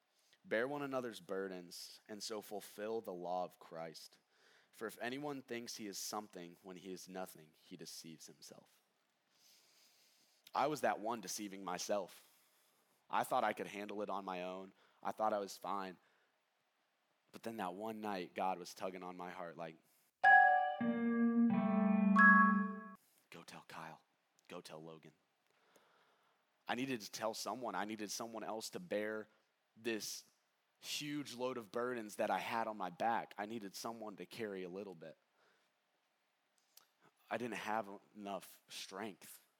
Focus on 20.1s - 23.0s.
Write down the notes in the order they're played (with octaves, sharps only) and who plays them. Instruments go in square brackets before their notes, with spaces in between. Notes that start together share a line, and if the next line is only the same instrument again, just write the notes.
[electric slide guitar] D5 [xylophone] F#5 G5 G#6
[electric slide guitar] A#3
G3 A3
[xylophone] C#6 E6 G#6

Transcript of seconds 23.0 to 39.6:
go tell Kyle, go tell Logan. I needed to tell someone, I needed someone else to bear this huge load of burdens that I had on my back. I needed someone to carry a little bit. I didn't have enough strength